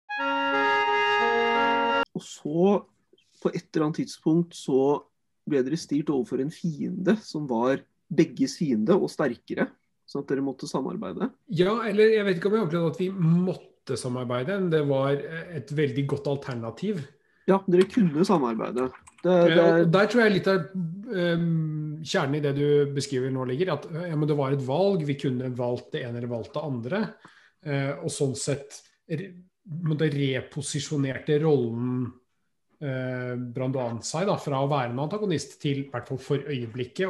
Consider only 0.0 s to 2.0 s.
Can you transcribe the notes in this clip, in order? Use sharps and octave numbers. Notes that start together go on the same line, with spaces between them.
G#5
C#4 A#5
G#4 A#5
G#4
A#3
C#4
C#4